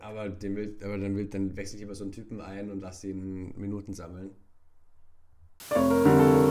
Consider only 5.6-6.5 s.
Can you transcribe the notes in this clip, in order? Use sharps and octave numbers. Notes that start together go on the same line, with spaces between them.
D5
F1 C#5
A#4
F2 D3 G3 A#4
A4
A#4